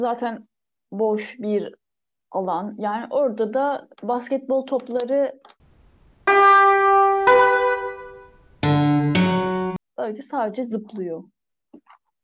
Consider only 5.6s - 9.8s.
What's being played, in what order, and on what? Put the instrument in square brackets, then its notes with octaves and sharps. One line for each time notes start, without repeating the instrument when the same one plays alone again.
[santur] G4
B4
[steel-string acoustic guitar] D3
F#3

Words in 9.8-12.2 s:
böyle sadece zıplıyor.